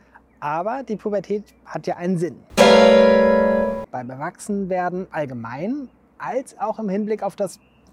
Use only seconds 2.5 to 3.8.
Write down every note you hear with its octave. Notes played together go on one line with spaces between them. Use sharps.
G3 A3 A#4 B4 C#5 F5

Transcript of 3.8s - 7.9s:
Beim Erwachsenwerden allgemein, als auch im Hinblick auf das